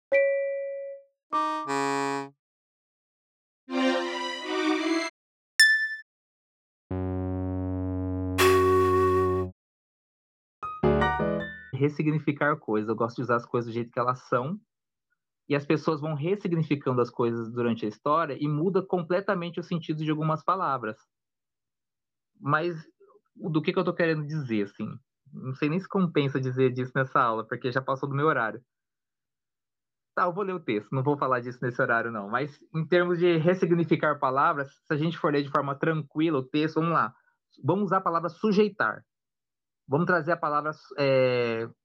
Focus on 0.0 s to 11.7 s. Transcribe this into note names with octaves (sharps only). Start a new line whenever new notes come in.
C#5 B6 D7
D#4 D6
C#3
C4 F4 C5 D5 G5 A#5
B5
D#4 F#4 D6
E4 C7
A6
F#2
F#4
D#6
D2 F#3 G#4 D5 G#5
F#5 A#5 D6 F#6 A#6
E3 G#3 D5
A6